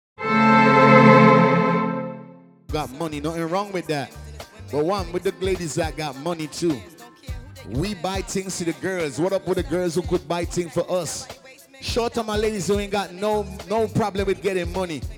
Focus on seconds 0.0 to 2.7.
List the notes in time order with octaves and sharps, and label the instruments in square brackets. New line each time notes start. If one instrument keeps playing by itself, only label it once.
[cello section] C#3 F3 A3 C4 A4 C5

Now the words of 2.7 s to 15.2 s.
got money. Nothing wrong with that. But one, with the ladies that got money too. We buy things to the girls. What up with the girls who could buy things for us? Shout to my ladies who ain't got no no problem with getting money.